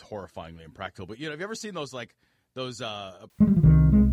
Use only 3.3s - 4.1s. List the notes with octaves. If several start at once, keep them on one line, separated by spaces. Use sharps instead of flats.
G#3
G3
F3
C2 C3 D#3
G#3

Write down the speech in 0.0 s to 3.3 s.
horrifyingly impractical, but you know, have you ever seen those like those uh,